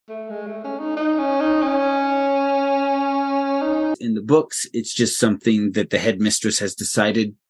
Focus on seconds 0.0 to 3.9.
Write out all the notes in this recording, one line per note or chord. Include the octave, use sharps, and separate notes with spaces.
A3
G#3
A3
C#4
D#4
D#4
C#4
D#4
C#4
D#4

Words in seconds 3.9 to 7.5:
In the books, it's just something that the headmistress has decided